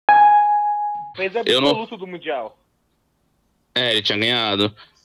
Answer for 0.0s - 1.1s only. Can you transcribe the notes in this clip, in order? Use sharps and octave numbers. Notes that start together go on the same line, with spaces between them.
G#5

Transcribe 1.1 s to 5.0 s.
Fez Eu não. do Mundial. É, ele tinha ganhado.